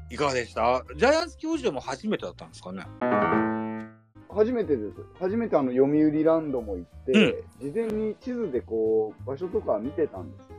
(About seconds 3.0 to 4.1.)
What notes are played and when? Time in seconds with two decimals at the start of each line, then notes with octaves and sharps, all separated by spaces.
3.01 B2
3.12 G#2
3.22 E2
3.32 A2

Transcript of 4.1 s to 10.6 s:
初めてです。初めてあの、読売ランドも行って、事前に地図でこう、場所とか見てたんですよ。